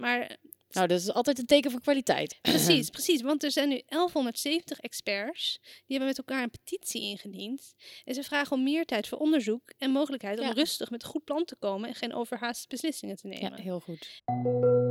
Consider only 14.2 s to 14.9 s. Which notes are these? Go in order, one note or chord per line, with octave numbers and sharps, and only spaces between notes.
B2 F#5
B4
B4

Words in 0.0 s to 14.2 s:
Maar Nou, dat is altijd een teken van kwaliteit. precies, precies. Want er zijn nu 1170 experts. Die hebben met elkaar een petitie ingediend. En ze vragen om meer tijd voor onderzoek en mogelijkheid om Ja. rustig met een goed plan te komen en geen overhaaste beslissingen te nemen. Ja, heel goed.